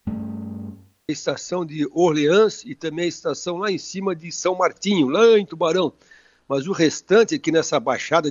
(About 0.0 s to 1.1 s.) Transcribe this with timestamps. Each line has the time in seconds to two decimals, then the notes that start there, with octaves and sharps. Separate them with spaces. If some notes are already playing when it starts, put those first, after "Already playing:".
0.07 G2 A3 C#4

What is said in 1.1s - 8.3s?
a estação de Orleans e também a estação lá em cima de São Martinho, lá em Tubarão. Mas o restante aqui nessa baixada